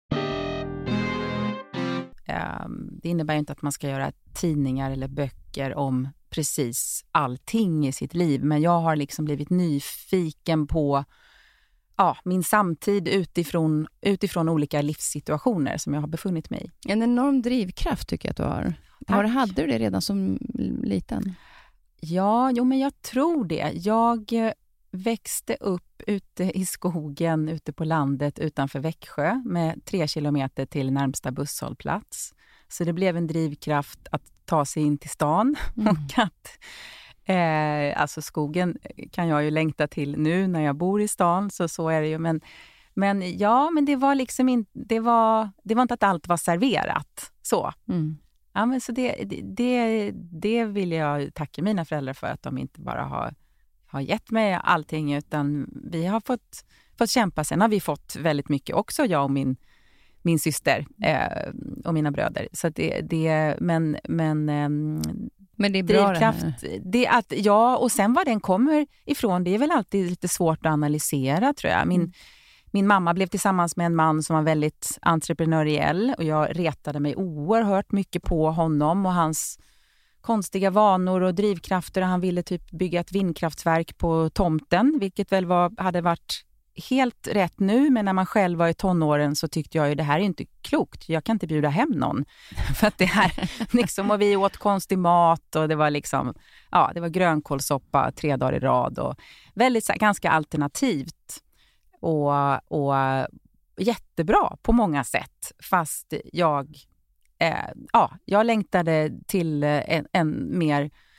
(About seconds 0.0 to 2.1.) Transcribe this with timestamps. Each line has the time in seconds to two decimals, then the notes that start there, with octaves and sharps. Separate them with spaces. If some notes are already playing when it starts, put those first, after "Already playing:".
0.11 D3 A#3 B3 D4 G4 D#5 E5
0.31 E1
0.87 B2 G#3 C5
1.74 C3 F3 G3 C4